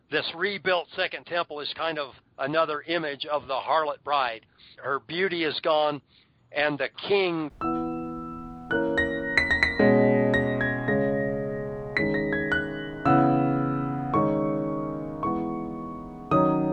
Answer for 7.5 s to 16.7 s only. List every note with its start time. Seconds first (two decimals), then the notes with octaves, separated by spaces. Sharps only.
7.61 E3 B3 E6
8.70 E3 A#3 C#4 F#6
8.98 A#6
9.38 B6
9.51 A#6
9.63 B6
9.79 B2 G#3 C#4
10.34 A#6
10.61 G#6
10.88 C#3 G#3 C#4 A#6
11.97 D#3 G#3 C#4 B6
12.14 A#6
12.33 G#6
12.52 F#6
13.05 C#3 E3 B3 E6
14.14 D#3 G#3 C#4 C#6
15.23 E3 G#3 B3 C#6
16.31 D#3 F#3 C#4 D#6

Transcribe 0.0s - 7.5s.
this rebuilt second temple is kind of another image of the harlot bride. Her beauty is gone, and the king